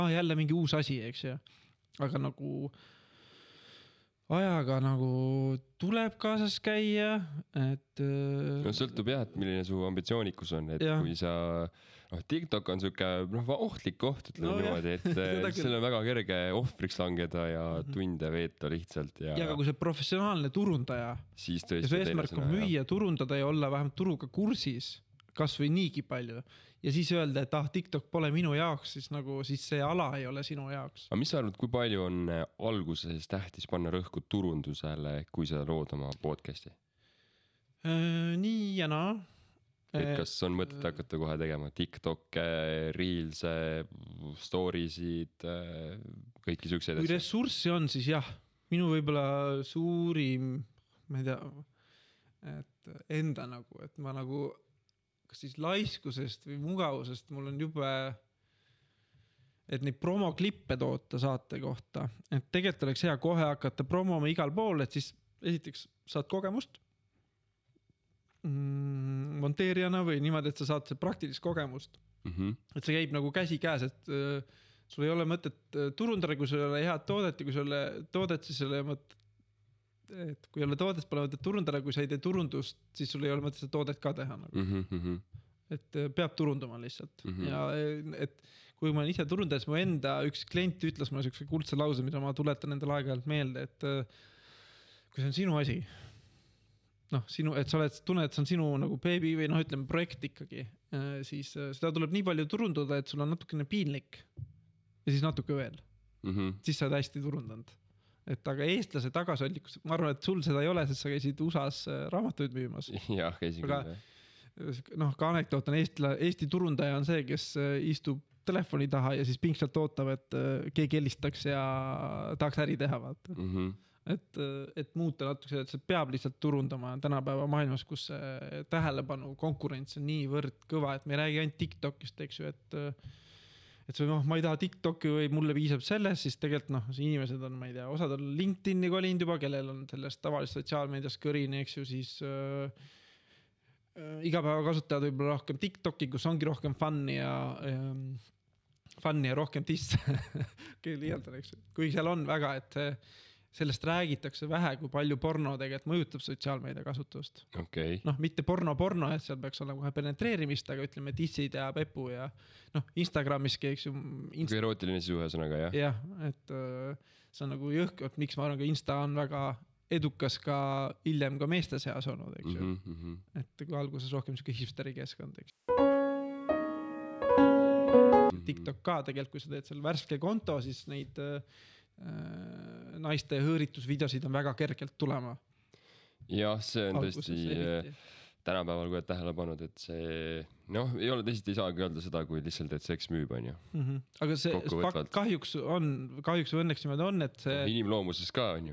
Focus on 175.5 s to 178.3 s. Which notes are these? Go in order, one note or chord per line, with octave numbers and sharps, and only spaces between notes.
B4
C#4 C#5
D#4 D#5
C#5
B4
C#4 C#5
C#5
B3 B4
G#4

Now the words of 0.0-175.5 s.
ah jälle mingi uus asi, eks ju aga nagu ajaga nagu tuleb kaasas käia, et. no sõltub jah, et milline su ambitsioonikus on, et ja. kui sa, noh, TikTok on sihuke noh, ohtlik koht, ütleme no, niimoodi, et seal on väga kerge ohvriks langeda ja mhm. tunde veeta lihtsalt ja. ja aga kui sa oled professionaalne turundaja. siis tõesti. ja su eesmärk on müüa, turundada ja olla vähemalt turuga kursis kasvõi niigi palju ja siis öelda, et ah, TikTok pole minu jaoks, siis nagu, siis see ala ei ole sinu jaoks. aga mis sa arvad, kui palju on äh, alguses tähtis panna rõhku turundusele, kui sa lood oma podcast'i äh,? nii ja naa. et äh, kas on mõtet hakata kohe tegema Tiktok'e, Reels'e, story sid, äh, kõiki siukseid asju? kui ressurssi on, siis jah, minu võib-olla suurim, ma ei tea, et enda nagu, et ma nagu kas siis laiskusest või mugavusest mul on jube, et neid promoklippe toota saate kohta, et tegelikult oleks hea kohe hakata promoma igal pool, et siis esiteks saad kogemust mm, monteerijana või niimoodi, et sa saad praktilist kogemust mm. -hmm. et see käib nagu käsikäes, et äh, sul ei ole mõtet äh, turundada, kui sul ei ole head toodet ja kui sul ei ole toodet, siis ei ole mõtet et kui ei ole toodet, pole mõtet turundada, kui sa ei tee turundust, siis sul ei ole mõtet seda toodet ka teha nagu mm. -hmm. et äh, peab turundama lihtsalt mm. -hmm. ja äh, et kui ma olen ise turundaja, siis mu enda üks klient ütles mulle siukse kuldse lause, mida ma tuletan endale aeg-ajalt meelde, et äh, kui see on sinu asi. noh, sinu, et sa oled, tunned, et see on sinu nagu beebi või noh, ütleme projekt ikkagi, siis seda tuleb nii palju turundada, et sul on natukene piinlik. ja siis natuke veel mm. -hmm. siis sa oled hästi turundanud. Et aga eestlase tagasihoidlikkus, ma arvan, et sul seda ei ole, sest sa käisid USA-s äh, raamatuid müümas. jah, käisin küll jah. noh, ka anekdoot on eestla-, Eesti turundaja on see, kes äh, istub telefoni taha ja siis pingsalt ootab, et äh, keegi helistaks ja tahaks äri teha, vaata. Mm -hmm. et, et muuta natuke, et see peab lihtsalt turundama tänapäeva maailmas, kus see tähelepanu konkurents on niivõrd kõva, et me ei räägi ainult Tiktokist, eks ju, et et see noh, ma ei taha Tiktoki või mulle piisab sellest, siis tegelikult noh, inimesed on, ma ei tea, osad on LinkedIn'i kolinud juba, kellel on sellest tavalisest sotsiaalmeediast kõrini, eks ju, siis äh, äh, igapäevakasutajad võib-olla rohkem Tiktoki, kus ongi rohkem fun'i ja ähm, fun'i ja rohkem disse okei, liialdan, eks ju, kui seal on väga, et sellest räägitakse vähe, kui palju porno tegelikult mõjutab sotsiaalmeedia kasutust. okei okay., noh, mitte porno, porno, et seal peaks olema kohe penetreerimist, aga ütleme dissid ja pepu ja noh, Instagramiski, eks ju Inst. erootiline sisu ühesõnaga jah? jah, et äh, see on nagu jõhk, et miks ma arvan, ka Insta on väga edukas ka hiljem ka meeste seas olnud, eks ju. Mm -hmm. et kui alguses rohkem sihuke hipsteri keskkond, eks